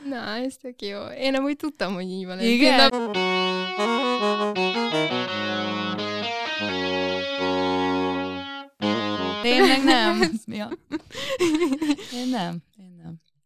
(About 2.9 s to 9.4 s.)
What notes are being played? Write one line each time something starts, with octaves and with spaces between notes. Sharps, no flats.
B3
A#3
G#3
F#3 F#4
G#3
A#3
C#4
B3
G#3
G#3
F#3 F#4
A#3 G#4
D#3 E4
B2 F#3
G#2 F#3
G#3
A#3
D#4
G#2
F#2 C#4
F#2
G#2 G#3
A#2
G#2
F#2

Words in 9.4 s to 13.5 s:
én meg nem. ja. Én nem, én nem.